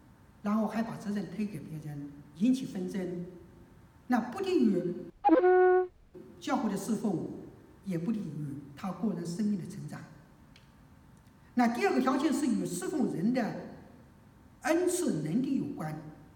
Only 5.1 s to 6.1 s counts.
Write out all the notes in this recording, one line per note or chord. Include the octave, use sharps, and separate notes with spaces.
G#5
E4
C5
F#4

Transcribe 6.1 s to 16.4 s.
教会的侍奉，也不利于他个人生命的成长。那第二个条件是与侍奉人的。恩赐能力有关，